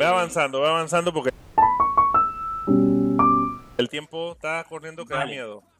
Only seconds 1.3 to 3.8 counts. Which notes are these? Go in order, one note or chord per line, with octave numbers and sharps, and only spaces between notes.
A5
B5
C#6
C#6
E6
B2 G3 C#4
D6